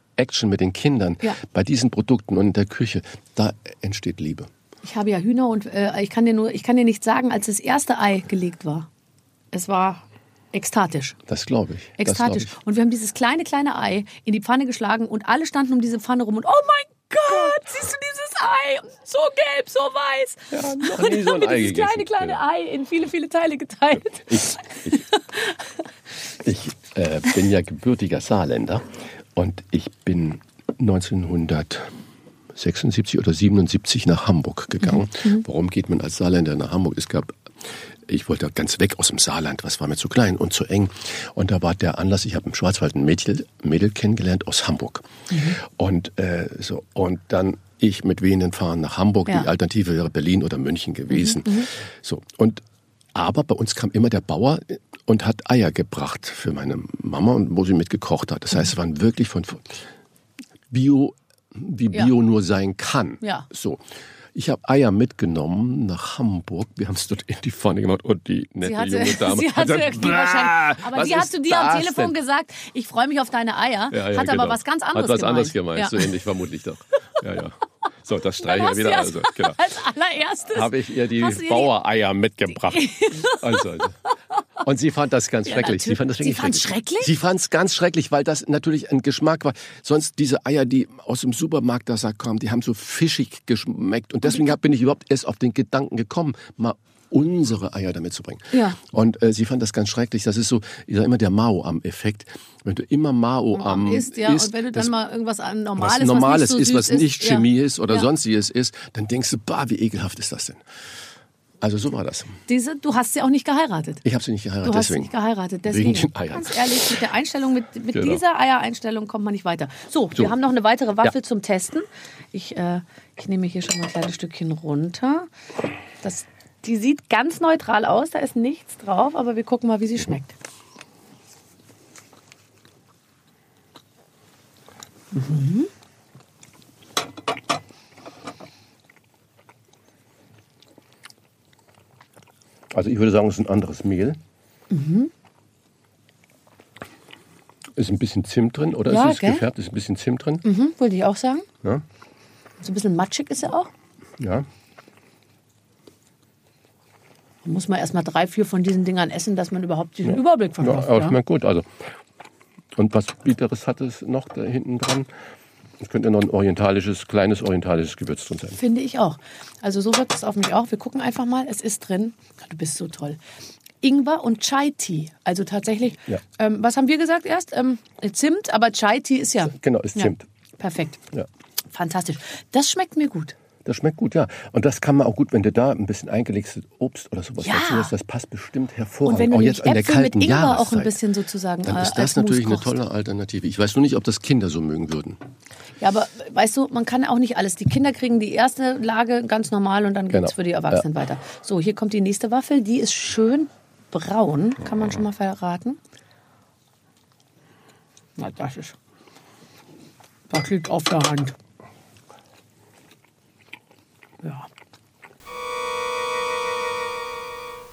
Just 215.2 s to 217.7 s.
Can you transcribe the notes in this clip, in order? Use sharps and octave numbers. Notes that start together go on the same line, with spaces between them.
A#4 B4 D#5 C#6 D6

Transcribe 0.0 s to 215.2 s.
Action mit den Kindern Ja. bei diesen Produkten und in der Küche, da entsteht Liebe. Ich habe ja Hühner und äh, ich kann dir nur, ich kann dir nicht sagen, als das erste Ei gelegt war. Es war ekstatisch. Das glaube ich. Ekstatisch. glaub Und wir haben dieses kleine, kleine Ei in die Pfanne geschlagen und alle standen um diese Pfanne rum und oh mein Gott, siehst du dieses Ei? So gelb, so weiß. Ja, noch und nie so haben ein wir Ei dieses gegessen. kleine, kleine. Ei in viele, viele Teile geteilt. Ich, ich, ich äh, bin ja gebürtiger Saarländer und ich bin 1976 oder 77 nach Hamburg gegangen. Warum geht man als Saarländer nach Hamburg? Es gab ich wollte ganz weg aus dem Saarland, was war mir zu klein und zu eng. Und da war der Anlass, ich habe im Schwarzwald ein Mädel, Mädel kennengelernt aus Hamburg. Und äh, so und dann ich mit Venen fahren nach Hamburg. Ja. Die Alternative wäre Berlin oder München gewesen. So und aber bei uns kam immer der Bauer und hat Eier gebracht für meine Mama und wo sie mitgekocht hat. Das heißt, es waren wirklich von Bio, wie Ja. Bio nur sein kann. Ja. So. Ich habe Eier mitgenommen nach Hamburg. Wir haben es dort in die Pfanne gemacht und die nette hatte, junge Dame sie hat gesagt, irgendwie "Bah, wahrscheinlich. Aber die hast du dir am Telefon denn?" gesagt, ich freue mich auf deine Eier, Ja, ja, hat genau. aber was ganz anderes Hat was gemeint. anderes gemeint, Ja. so ähnlich vermutlich doch. Ja, ja. So, das streiche ich wieder. Also, genau. als allererstes Habe ich ihr die Bauereier mitgebracht. Also, also. Und sie fand das ganz Ja, schrecklich. Sie fand das Sie wirklich fand's schrecklich? Sie fand es ganz schrecklich, weil das natürlich ein Geschmack war. Sonst diese Eier, die aus dem Supermarkt da kamen, die haben so fischig geschmeckt. Und deswegen bin ich überhaupt erst auf den Gedanken gekommen, mal unsere Eier damit zu bringen. Ja. Und äh, sie fand das ganz schrecklich. Das ist so, ich sage immer der Mao-Am-Effekt. Wenn du immer Mao-Am isst, ja, isst, und wenn du dann mal irgendwas an was Normales, Normales was nicht ist, so was süß nicht ist, Chemie ja. ist oder ja. sonstiges ist, dann denkst du, bah, wie ekelhaft ist das denn? Also so war das. Diese, du hast sie auch nicht geheiratet. Ich habe sie nicht geheiratet, Du hast sie deswegen. nicht geheiratet, deswegen. Wegen den Eiern. Ganz ehrlich, mit der Einstellung, mit, mit Genau. dieser Eiereinstellung kommt man nicht weiter. So, wir haben noch eine weitere Waffel Ja. zum Testen. Ich, äh, ich nehme hier schon mal ein kleines Stückchen runter. Das, die sieht ganz neutral aus, da ist nichts drauf, aber wir gucken mal, wie sie schmeckt. Also ich würde sagen, es ist ein anderes Mehl. Mhm. Ist ein bisschen Zimt drin, oder? Ja, ist es gell? gefärbt? Ist ein bisschen Zimt drin? Mhm, wollte ich auch sagen. Ja. So ein bisschen matschig ist er auch. ja. Da muss man erst mal drei, vier von diesen Dingern essen, dass man überhaupt den Überblick Ja, verschafft. aber Ja, schmeckt gut. Also. Und was Bitteres hat es noch da hinten dran? Es könnte noch ein orientalisches, kleines orientalisches Gewürz drin sein. Finde ich auch. Also so wirkt es auf mich auch. Wir gucken einfach mal. Es ist drin. Du bist so toll. Ingwer und Chai Tea. Also tatsächlich, Ja. ähm, was haben wir gesagt erst? Ähm, Zimt, aber Chai Tea ist ja. Genau, ist Zimt. Ja, perfekt. Ja. Fantastisch. Das schmeckt mir gut. Das schmeckt gut, ja. Und das kann man auch gut, wenn du da ein bisschen eingelegtes Obst oder sowas Ja. dazu hast, das passt bestimmt Und hervorragend. wenn du auch jetzt an der Äpfel mit kalten Ingwer auch ein bisschen sozusagen Dann äh, ist das natürlich eine tolle Alternative. Ich weiß nur nicht, ob das Kinder so mögen würden. Ja, aber weißt du, man kann auch nicht alles. Die Kinder kriegen die erste Lage ganz normal und dann geht's Genau. für die Erwachsenen weiter. So, hier kommt die nächste Waffel. Die ist schön braun, kann man schon mal verraten. Na, das ist. Das liegt auf der Hand. Ja.